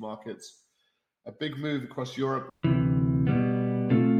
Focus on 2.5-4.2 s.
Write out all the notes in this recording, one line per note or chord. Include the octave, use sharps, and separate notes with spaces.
D2 C3 E3
B2 G3 B3
B2 A3 C4 F4 A4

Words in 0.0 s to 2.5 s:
markets. A big move across Europe